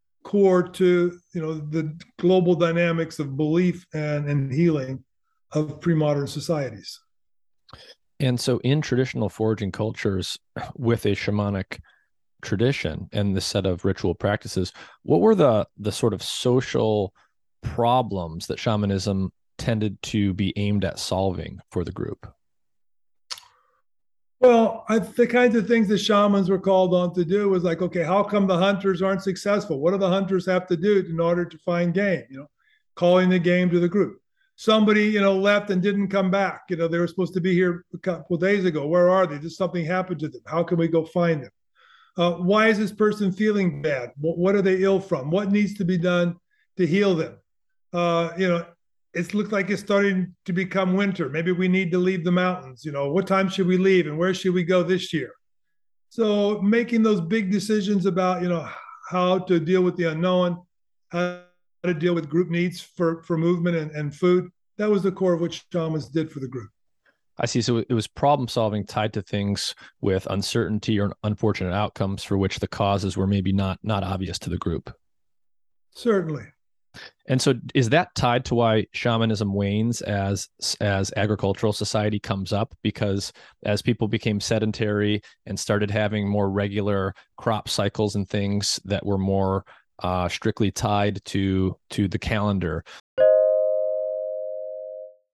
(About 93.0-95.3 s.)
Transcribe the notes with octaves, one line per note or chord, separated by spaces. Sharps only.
C5 D#5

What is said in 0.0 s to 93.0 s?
core to, you know, the global dynamics of belief and, and healing of pre-modern societies. And so, in traditional foraging cultures, with a shamanic tradition and the set of ritual practices, what were the the sort of social problems that shamanism tended to be aimed at solving for the group? Well, I, the kinds of things the shamans were called on to do was like, okay, how come the hunters aren't successful? What do the hunters have to do in order to find game? You know, calling the game to the group. Somebody, you know, left and didn't come back. You know, they were supposed to be here a couple days ago. Where are they? Did something happen to them? How can we go find them? Uh, why is this person feeling bad? What, are they ill from? What needs to be done to heal them? Uh, you know, it looked like it's starting to become winter. Maybe we need to leave the mountains. You know, what time should we leave and where should we go this year? So making those big decisions about, you know, how to deal with the unknown, how to deal with group needs for, for movement and, and food, that was the core of what shamans did for the group. I see. So it was problem solving tied to things with uncertainty or unfortunate outcomes for which the causes were maybe not not obvious to the group. Certainly. And so is that tied to why shamanism wanes as as agricultural society comes up because as people became sedentary and started having more regular crop cycles and things that were more uh, strictly tied to to the calendar